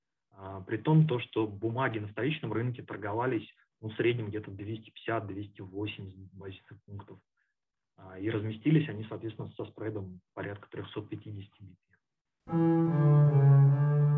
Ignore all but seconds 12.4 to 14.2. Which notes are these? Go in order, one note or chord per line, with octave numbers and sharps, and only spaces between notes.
E3
D3
C#3
D3